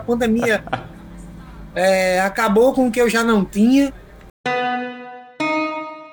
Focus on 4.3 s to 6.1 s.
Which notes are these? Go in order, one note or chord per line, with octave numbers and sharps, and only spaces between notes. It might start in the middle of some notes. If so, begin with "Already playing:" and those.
B3
D#4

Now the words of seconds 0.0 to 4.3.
A pandemia é, acabou com o que eu já não tinha.